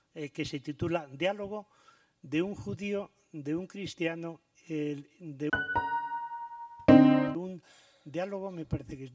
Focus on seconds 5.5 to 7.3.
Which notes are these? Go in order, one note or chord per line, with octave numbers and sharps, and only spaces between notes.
F#6
A#5
D3 C4 D#4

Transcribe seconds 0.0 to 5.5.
que se titula Diálogo de un judío, de un cristiano, de